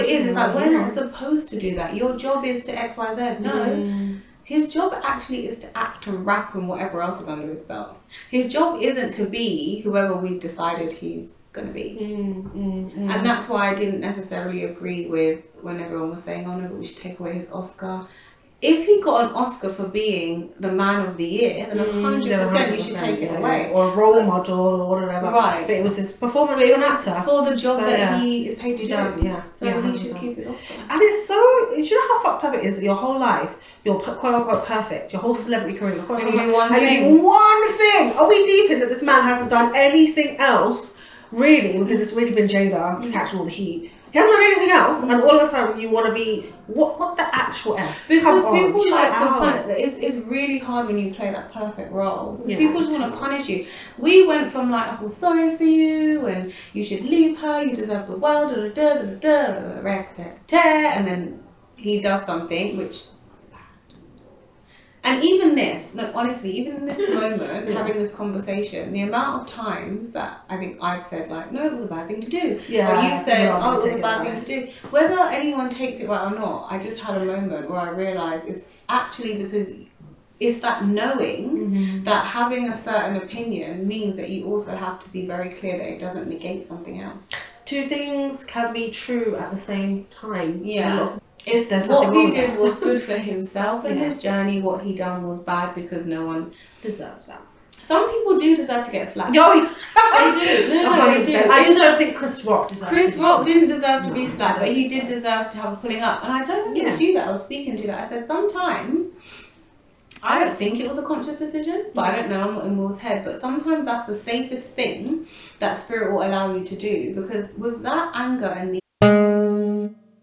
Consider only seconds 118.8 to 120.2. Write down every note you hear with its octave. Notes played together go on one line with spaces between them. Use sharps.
G#3